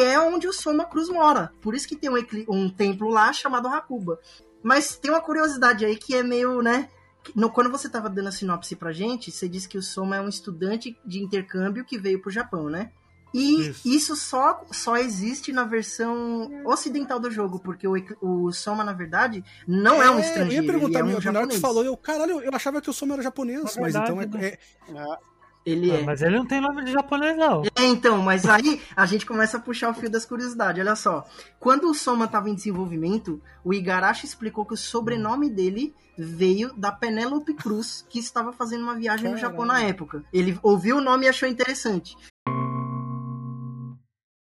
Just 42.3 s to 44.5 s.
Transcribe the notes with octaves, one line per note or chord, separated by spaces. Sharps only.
C3 A#3 C6 C#6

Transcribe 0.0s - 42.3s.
é onde o Soma Cruz mora. Por isso que tem um, um templo lá chamado Hakuba. Mas tem uma curiosidade aí que é meio, né? no- quando você tava dando a sinopse pra gente, você disse que o Soma é um estudante de intercâmbio que veio pro Japão, né? E Isso. isso, só, só existe na versão ocidental do jogo, porque o, o Soma, na verdade, não é, um estrangeiro. Eu ia perguntar, ele é um meu, na japonês. falou, eu, caralho, eu achava que o Soma era japonês, É mas então é, verdade, é- Ele é. Mas ele não tem nome de japonês, não. É, então, mas aí a gente começa a puxar o fio das curiosidades. Olha só. Quando o Soma estava em desenvolvimento, o Igarashi explicou que o sobrenome dele veio da Penélope Cruz, que estava fazendo uma viagem no Japão na época. Ele ouviu o nome e achou interessante.